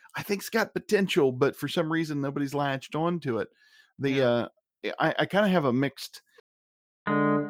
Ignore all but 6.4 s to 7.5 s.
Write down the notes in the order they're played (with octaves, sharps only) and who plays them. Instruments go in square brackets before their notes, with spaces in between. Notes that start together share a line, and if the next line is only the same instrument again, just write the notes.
[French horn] D3 [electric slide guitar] G#3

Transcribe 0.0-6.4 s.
I think's got potential, but for some reason nobody's latched onto it. The Yeah. uh, I, I kind of have a mixed